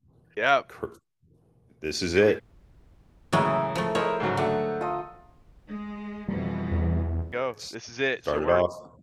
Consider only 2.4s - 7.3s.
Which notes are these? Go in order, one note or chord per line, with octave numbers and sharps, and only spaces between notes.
A2 C#3 E3 F#3 G#3 A#4 E5 D#6
F3 A3
G#3 E4 A#4 C5 C#5 D#5
G#2 C#3 F#3
D3 F#3 A3 F#5
F4 A4 D#5
G#3
F2 B2 E3 G3
E2